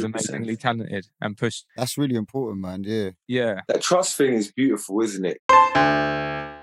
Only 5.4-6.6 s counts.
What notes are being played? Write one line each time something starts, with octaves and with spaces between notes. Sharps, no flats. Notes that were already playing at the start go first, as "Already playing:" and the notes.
C5 A5
D2